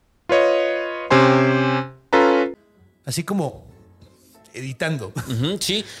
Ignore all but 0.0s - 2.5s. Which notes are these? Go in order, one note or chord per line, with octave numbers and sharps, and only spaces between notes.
F4 B4 C#5 D#5
C3 C#4 G4 C5 G#5 C6
C#4 F4 A4 B4 A#5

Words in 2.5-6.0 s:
Así como editando. Sí.